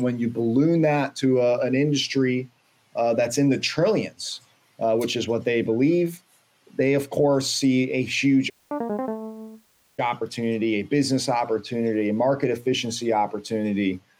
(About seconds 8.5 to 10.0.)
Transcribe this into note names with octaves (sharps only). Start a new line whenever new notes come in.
D4
A#3
G#3
C4
A3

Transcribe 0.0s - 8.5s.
when you balloon that to a, an industry uh, that's in the trillions, uh, which is what they believe, they of course see a huge